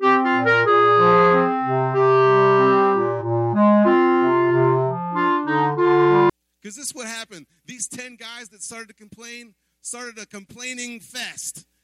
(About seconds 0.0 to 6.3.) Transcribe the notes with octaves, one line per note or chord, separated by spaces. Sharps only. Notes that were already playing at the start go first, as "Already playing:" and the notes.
C4 G4
F4
A#2
A#4
A#2 G#4
F3
C4
C3
C3 G4
G3
C4
A#2
A#2
G#3
C4 F4
C3
C3
F3
D4 F4
D3 D#4
D3 F4
G3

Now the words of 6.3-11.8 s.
Because this is what happened. These 10 guys that started to complain started a complaining fest,